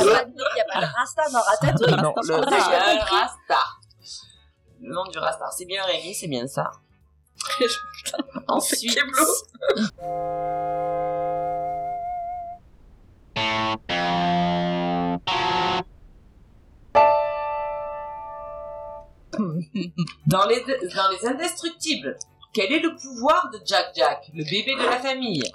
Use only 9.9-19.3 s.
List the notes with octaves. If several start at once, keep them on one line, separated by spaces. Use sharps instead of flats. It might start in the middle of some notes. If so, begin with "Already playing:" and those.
D#3 G#4 C5 F5
A2
F2
F3 F#3
D5 E5 A5